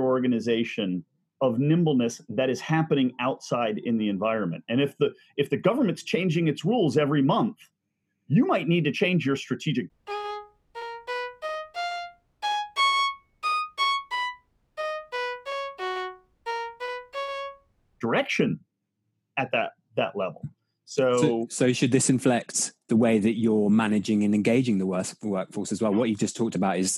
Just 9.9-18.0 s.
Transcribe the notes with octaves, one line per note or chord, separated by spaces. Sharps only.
G#4
A#4
B4
D#5
F5
G#5
C#6
D#6
C#6
B5
D#5
B4
C#5
F#4
A#4
B4
C#5